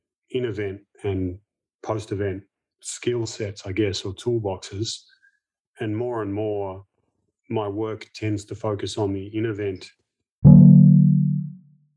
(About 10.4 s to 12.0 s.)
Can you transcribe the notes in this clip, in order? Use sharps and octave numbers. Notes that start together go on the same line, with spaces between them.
D3 F#3 A3 A#3